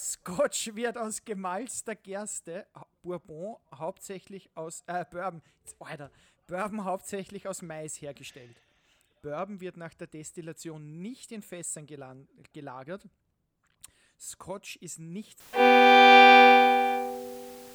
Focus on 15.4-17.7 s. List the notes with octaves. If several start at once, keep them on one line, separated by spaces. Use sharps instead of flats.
B3 G4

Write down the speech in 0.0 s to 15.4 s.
Scotch wird aus gemalzter Gerste, Bourbon hauptsächlich aus, äh, Bourbon, Alter, Bourbon hauptsächlich aus Mais hergestellt. Bourbon wird nach der Destillation nicht in Fässern gelagert. Scotch ist nicht